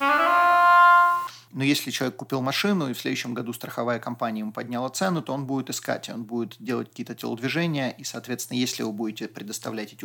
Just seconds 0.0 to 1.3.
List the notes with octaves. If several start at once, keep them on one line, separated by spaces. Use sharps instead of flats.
C#4
D4
E4
F4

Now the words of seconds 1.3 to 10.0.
Но если человек купил машину, и в следующем году страховая компания ему подняла цену, то он будет искать, он будет делать какие-то телодвижения, и, соответственно, если вы будете предоставлять эти